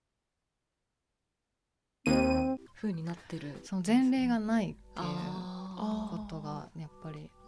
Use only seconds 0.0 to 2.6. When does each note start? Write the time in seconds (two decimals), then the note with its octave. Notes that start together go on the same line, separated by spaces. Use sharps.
2.06 D#2 C4 D#7